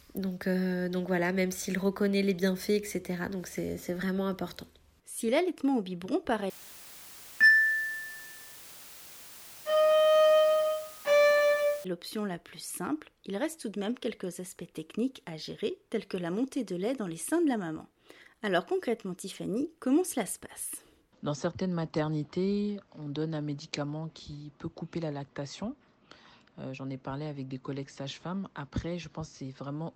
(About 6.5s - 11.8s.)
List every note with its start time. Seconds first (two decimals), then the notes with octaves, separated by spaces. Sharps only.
7.41 A6
9.67 D#5
11.06 D5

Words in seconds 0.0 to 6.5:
Donc, donc voilà, même s'il reconnaît les bienfaits, etc. Donc c'est vraiment important. Si l'allaitement au biberon paraît